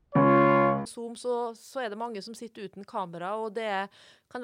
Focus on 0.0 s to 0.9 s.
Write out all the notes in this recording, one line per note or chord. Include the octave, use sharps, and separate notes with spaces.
C#2 F4 C#5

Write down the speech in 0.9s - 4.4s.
Zoom, så, så er det mange som sitter uten kamera. Og det kan